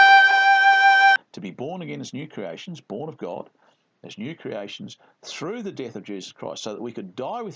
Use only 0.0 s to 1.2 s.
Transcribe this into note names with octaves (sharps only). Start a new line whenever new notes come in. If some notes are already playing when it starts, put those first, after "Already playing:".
Already playing: G5
G5